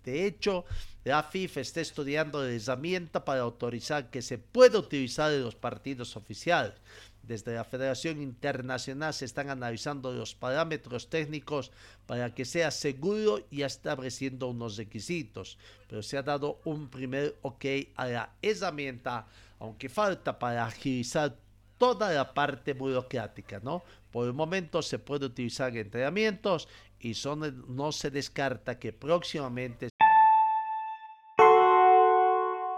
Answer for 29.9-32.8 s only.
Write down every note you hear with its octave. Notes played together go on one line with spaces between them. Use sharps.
A5
F#4 A4 F#5 C6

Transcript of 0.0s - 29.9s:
De hecho, la FIFA está estudiando la herramienta para autorizar que se pueda utilizar en los partidos oficiales. Desde la Federación Internacional se están analizando los parámetros técnicos para que sea seguro y estableciendo unos requisitos. Pero se ha dado un primer ok a la herramienta, aunque falta para agilizar toda la parte burocrática, ¿no? Por el momento se puede utilizar en entrenamientos y son, no se descarta que próximamente